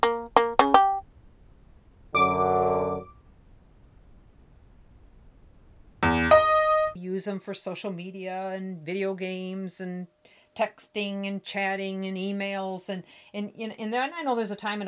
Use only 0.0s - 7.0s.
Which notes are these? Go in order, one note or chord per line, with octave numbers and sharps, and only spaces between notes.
A#3
A#3
C#3
G4
F#2 D3 D6
E2
D#5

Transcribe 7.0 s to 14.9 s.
use them for social media and video games and texting and chatting and emails and and and, then I know there's a time and